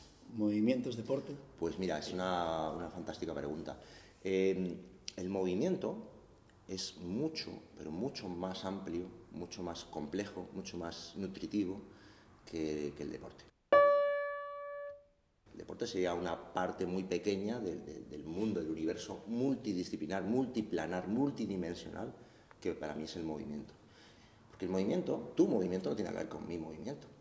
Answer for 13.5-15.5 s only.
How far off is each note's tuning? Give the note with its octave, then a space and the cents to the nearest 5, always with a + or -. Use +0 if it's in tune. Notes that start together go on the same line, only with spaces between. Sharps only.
D5 -40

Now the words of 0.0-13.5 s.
¿Movimiento es deporte? Pues mira, es una, una fantástica pregunta. Eh, el movimiento es mucho, pero mucho más amplio, mucho más complejo, mucho más nutritivo que, el deporte.